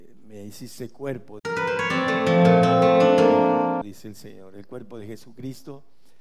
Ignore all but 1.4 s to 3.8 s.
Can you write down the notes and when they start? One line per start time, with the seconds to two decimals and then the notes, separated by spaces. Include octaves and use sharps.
1.45 A#4
1.56 B4
1.67 C5
1.79 C#5
1.90 C4 D5
2.08 A3
2.26 F3
2.45 A#2
2.63 C4
2.82 A3
3.00 D4
3.18 A#3